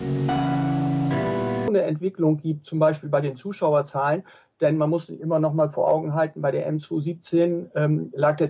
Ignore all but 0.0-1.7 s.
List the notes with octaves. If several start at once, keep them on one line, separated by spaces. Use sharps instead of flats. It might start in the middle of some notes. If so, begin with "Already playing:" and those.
Already playing: D2 C#3 F#3 A#3
C#3 E3 A3 C#4 E4 F#5
A#2 G3 B3 E4